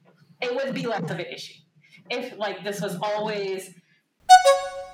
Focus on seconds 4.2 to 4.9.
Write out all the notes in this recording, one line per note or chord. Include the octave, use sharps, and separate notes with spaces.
F#5
C#5